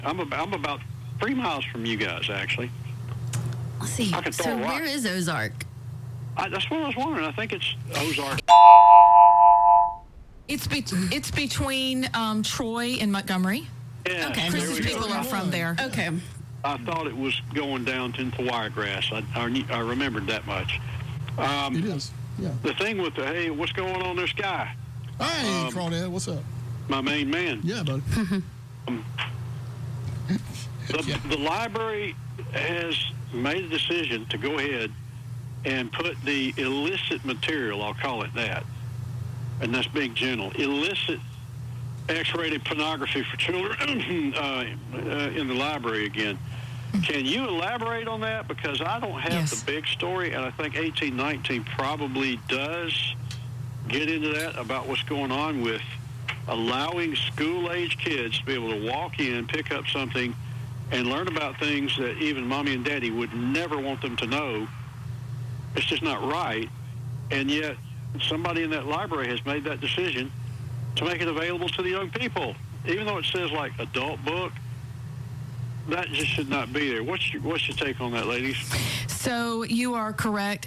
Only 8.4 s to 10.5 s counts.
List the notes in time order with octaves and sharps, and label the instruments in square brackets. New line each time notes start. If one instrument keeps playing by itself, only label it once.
[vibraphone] F5 A5 B5